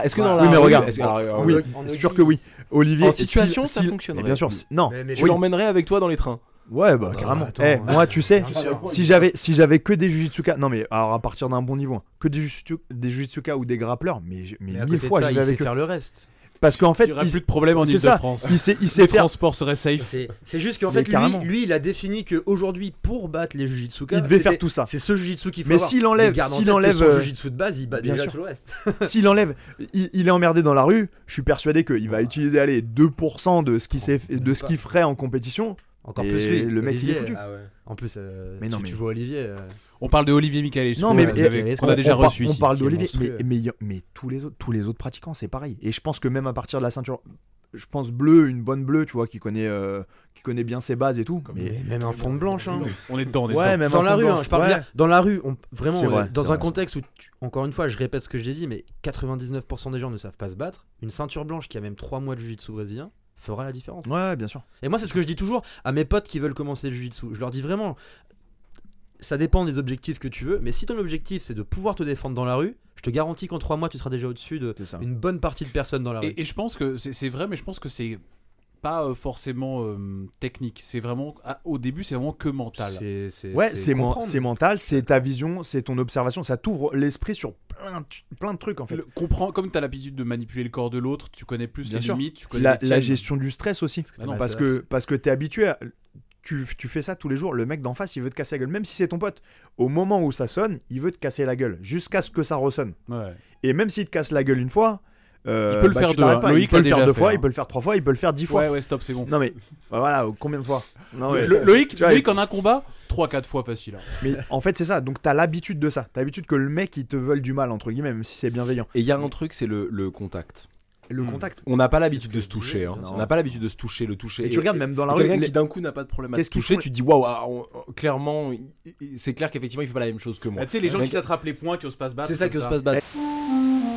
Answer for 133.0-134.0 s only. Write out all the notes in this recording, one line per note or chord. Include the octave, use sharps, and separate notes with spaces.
D4
C4
A#3